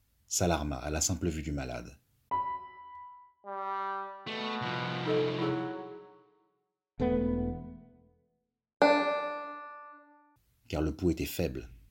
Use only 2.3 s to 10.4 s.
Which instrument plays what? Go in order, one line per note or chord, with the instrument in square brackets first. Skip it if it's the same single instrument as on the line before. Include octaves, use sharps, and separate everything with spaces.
[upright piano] B5
[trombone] G3
[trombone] B2 [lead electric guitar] A3
[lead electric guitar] C2 F3
[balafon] D#4 A4 D#5
[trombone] F#3 [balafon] E4 G#4
[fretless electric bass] E1 A3 B3
[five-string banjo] D4